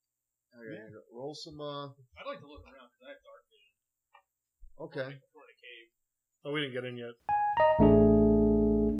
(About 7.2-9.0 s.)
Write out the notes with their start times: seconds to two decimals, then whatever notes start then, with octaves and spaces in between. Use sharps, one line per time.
7.29 G#5
7.57 D#5 A#5
7.79 A1 A3 D4 G#4